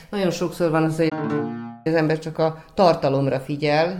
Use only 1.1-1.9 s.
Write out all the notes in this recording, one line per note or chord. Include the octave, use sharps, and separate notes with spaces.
D#3
D3
A2
D3
A#2